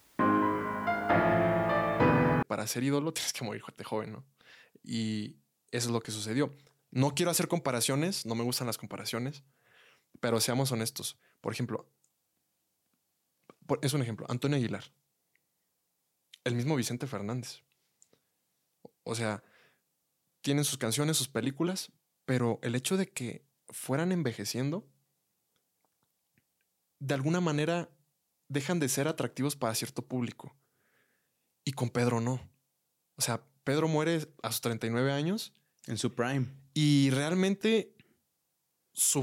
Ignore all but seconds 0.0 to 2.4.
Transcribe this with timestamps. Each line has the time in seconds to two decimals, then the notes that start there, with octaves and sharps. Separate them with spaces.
0.19 G#1 G#2 G#3 C4 C6
0.42 B5
0.87 F5
1.09 A1 A2 F3 F5
1.69 D5
2.00 E1 D2 C3 E3 B3 B4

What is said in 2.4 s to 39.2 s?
para ser ídolo tienes que morir joven, ¿no? Y eso es lo que sucedió. No quiero hacer comparaciones, no me gustan las comparaciones, pero seamos honestos. Por ejemplo, es un ejemplo, Antonio Aguilar el mismo Vicente Fernández. O sea, tienen sus canciones, sus películas, pero el hecho de que fueran envejeciendo, de alguna manera dejan de ser atractivos para cierto público. Y con Pedro no. O sea, Pedro muere a sus 39 años. En su prime. Y realmente su